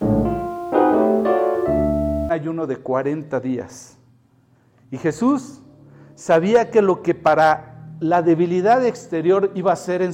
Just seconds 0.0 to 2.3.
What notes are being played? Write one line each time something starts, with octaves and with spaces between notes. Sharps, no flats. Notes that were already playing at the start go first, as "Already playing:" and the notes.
A#1 A2 D3 G#3
F4
C4 D#4 F#4 G#4 B4 F#5
A3 G4 C#5
F4 F#4 A4 C#5 D5
D2 D4 E5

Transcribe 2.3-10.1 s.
ayuno de 40 días. Y Jesús sabía que lo que para la debilidad exterior iba a ser en